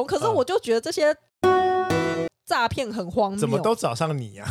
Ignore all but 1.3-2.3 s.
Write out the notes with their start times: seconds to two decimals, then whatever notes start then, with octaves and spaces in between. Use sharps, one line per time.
1.44 F#4
1.90 E3